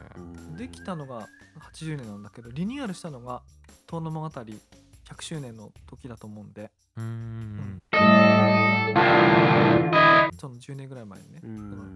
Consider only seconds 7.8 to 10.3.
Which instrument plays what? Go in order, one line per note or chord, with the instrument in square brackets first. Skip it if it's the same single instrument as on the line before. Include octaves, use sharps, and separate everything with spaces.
[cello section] A2 G3 [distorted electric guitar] A4 [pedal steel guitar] D#5
[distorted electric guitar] C2 A2 [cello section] D3 E3 [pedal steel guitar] F4 [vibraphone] A5
[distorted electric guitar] E4 D#5 [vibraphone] B5